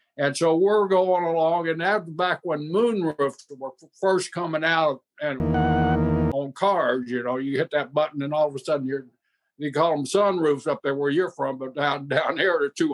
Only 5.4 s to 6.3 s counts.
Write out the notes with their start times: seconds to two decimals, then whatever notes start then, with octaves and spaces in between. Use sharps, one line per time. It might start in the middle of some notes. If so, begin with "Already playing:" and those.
Already playing: E2 D#3 A#3
5.54 F#5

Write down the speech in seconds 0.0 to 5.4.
And so we're going along, and that's back when moonroofs were first coming out and